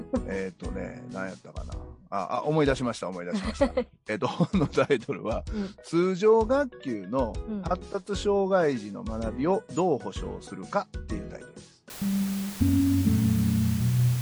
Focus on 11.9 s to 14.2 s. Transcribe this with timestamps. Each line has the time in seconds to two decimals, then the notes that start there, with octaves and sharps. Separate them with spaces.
12.01 G3
12.60 F#2 A#3 B3 C#4
13.05 F2 A#2 F#3 A3
13.80 B2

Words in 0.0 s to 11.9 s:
えっ、とね、何やったかな。あ、あ、思い出しました、思い出しました。えっと、本のタイトルは、うん通常学級のうん発達障害児の学びをどう保障するかっていうタイトルです。